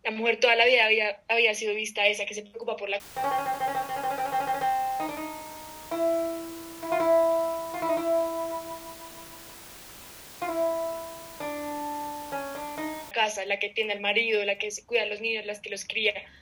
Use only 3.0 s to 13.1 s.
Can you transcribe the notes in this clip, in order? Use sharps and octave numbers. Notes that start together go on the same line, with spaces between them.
C4
C#4
C4
C#4
C4
C#4
C4
C#4
C4
C#4
C4
C#4
C4
C#4
C4
C#4
C4
C#4
C4
C#4
C4
D#4
D4
D#4
E4
E4
F4
E4
F4
E4
D#4
E4
F4
E4
D4
C#4
D4
D#4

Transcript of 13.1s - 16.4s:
casa, la que tiene al marido, la que se cuida a los niños, las que los cría.